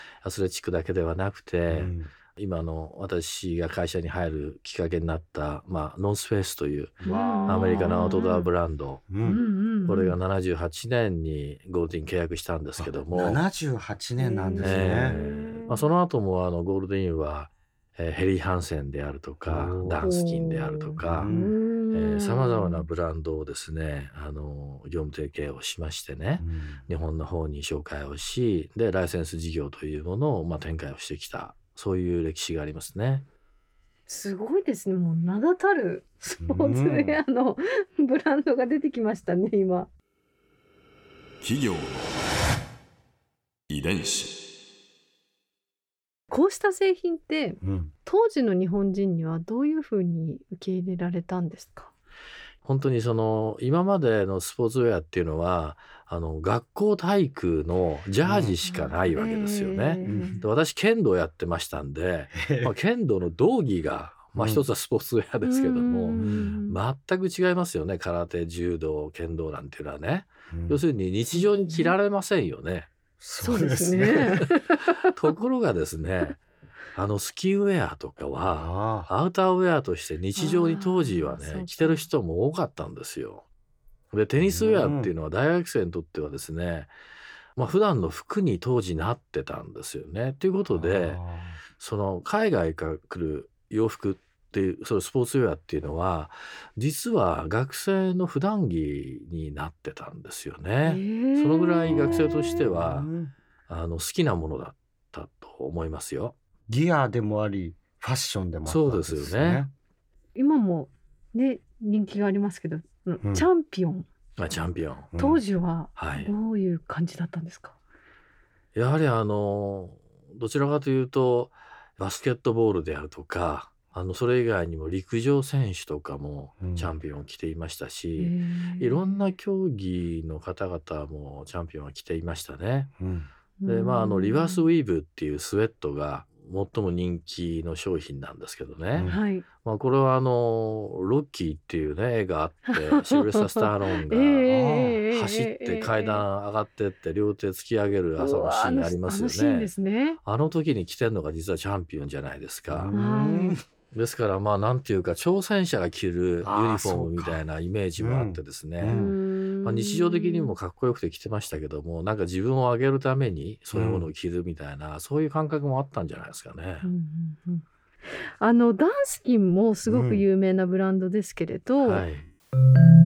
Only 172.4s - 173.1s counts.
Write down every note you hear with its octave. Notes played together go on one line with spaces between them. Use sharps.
C3
E3